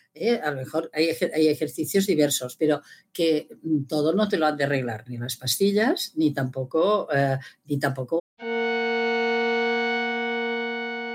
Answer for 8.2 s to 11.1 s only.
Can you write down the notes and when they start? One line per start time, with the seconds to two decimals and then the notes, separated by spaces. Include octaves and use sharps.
8.42 A#3 F#5